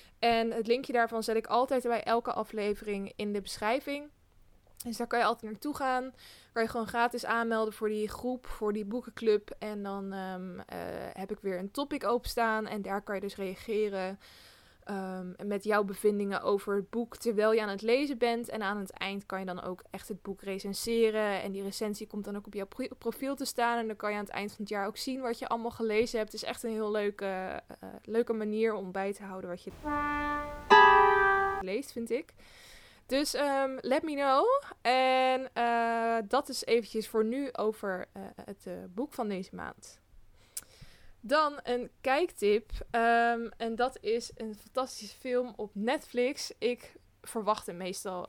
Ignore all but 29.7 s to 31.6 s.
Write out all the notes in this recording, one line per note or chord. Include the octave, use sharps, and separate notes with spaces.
D4
G4 G#4 A5 B5